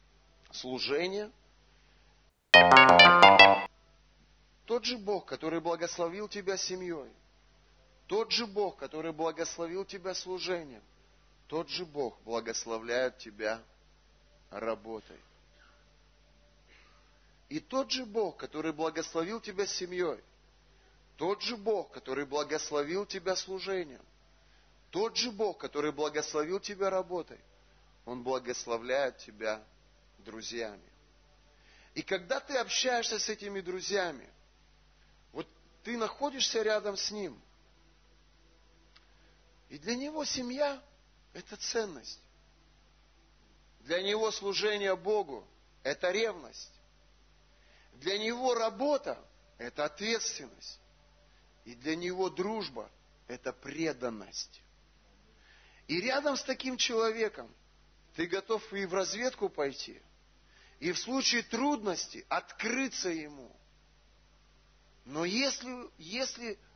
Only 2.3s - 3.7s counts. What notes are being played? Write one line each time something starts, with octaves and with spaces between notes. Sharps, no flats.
F2 D#5
C3
C#5
F2
D5
F3
G2 F5
G2 E5